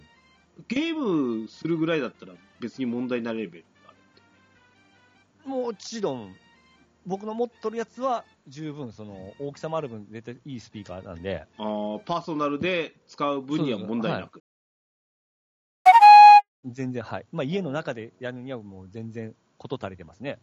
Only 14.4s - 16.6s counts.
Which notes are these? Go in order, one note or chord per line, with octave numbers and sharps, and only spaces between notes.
F#5
A#5
G#5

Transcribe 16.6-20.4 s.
はい全然、はい。まあ、家の中でやるにはもう全然、こと足りてますね。